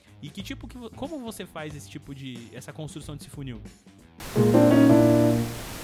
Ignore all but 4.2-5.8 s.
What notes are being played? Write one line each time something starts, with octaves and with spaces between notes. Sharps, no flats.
A#2 G#3
C4 D4
C#4 D#4
A#2 D4 E4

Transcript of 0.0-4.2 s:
E que tipo que como você faz esse tipo de essa construção desse funil?